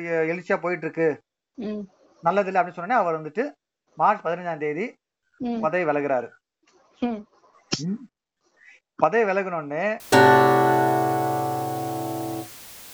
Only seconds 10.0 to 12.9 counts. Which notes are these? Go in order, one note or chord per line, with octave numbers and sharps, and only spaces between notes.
A2 C3 D4 E4 F#4